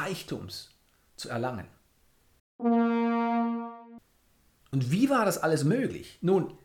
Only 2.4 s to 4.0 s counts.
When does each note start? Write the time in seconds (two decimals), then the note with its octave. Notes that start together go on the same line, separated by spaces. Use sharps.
2.62 A#3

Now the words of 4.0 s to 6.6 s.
Und wie war das alles möglich? Nun,